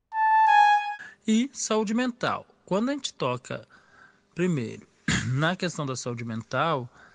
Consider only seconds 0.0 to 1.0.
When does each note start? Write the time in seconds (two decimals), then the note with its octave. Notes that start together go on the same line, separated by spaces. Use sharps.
0.14 A5
0.47 G#5